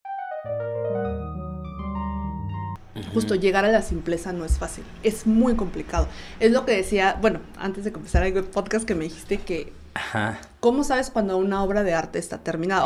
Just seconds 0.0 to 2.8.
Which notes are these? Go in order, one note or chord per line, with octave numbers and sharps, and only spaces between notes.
G5
F#5
D#5
A2 D5
A2 A#4
A2 C5
D#5
G3
F#5
D#2 D#6
D#3
F#3
F#3
D2 D6
G3 C6
D2 A#5
D2
D#3
G2
A#5
F#3 C6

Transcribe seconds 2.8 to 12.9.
justo llegar a la simpleza no es fácil, es muy complicado. Es lo que decía, bueno, antes de comenzar el podcast que me dijiste que... Ajá. ¿Cómo sabes cuando una obra de arte está terminada?